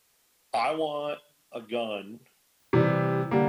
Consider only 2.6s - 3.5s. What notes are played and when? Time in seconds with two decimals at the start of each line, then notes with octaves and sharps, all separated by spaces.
2.73 C3 E3 G3
3.31 D3 G3 A#3